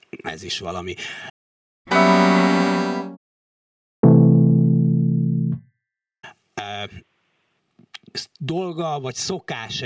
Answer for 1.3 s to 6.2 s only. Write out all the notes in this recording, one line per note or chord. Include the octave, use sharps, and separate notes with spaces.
F#3 G3 A#3 B3 C#4 E5
C3 E3 A3